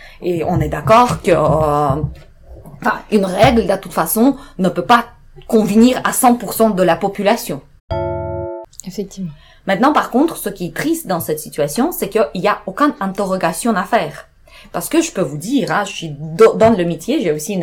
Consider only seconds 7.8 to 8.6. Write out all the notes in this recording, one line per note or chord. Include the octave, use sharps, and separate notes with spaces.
E2 G#2 D3 F4 C#5 E5 A5